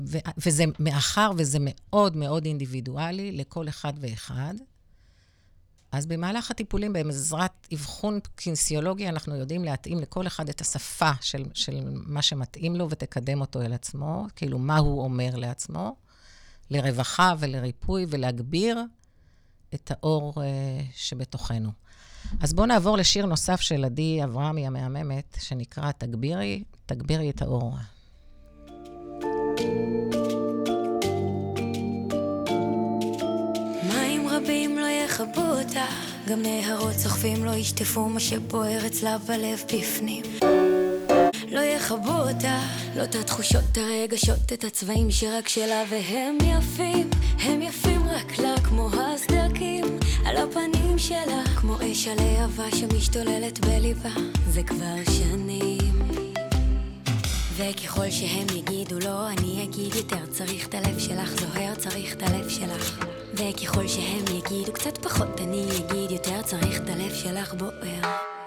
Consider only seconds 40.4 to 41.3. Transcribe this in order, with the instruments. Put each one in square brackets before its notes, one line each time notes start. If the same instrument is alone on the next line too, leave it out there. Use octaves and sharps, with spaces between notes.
[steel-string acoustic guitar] F#3 [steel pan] D4 F#4 D5 F#5
[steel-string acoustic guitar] F3 [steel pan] D4 F#4 D5